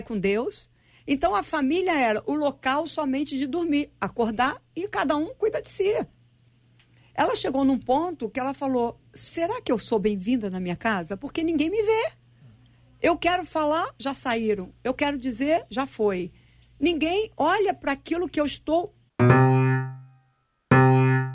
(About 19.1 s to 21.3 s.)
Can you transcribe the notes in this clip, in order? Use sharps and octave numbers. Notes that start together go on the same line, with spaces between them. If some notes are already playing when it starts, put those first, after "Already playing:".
B2
C3
C3